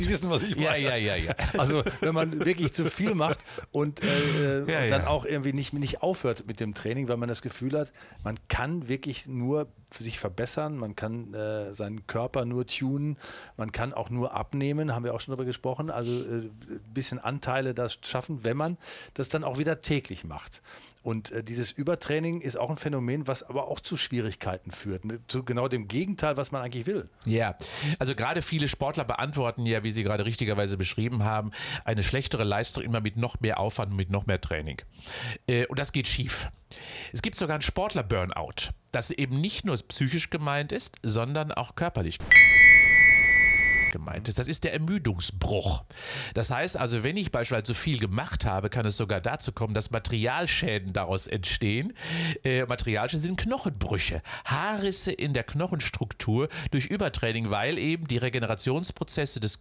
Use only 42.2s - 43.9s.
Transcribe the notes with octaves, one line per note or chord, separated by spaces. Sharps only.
B6 C#7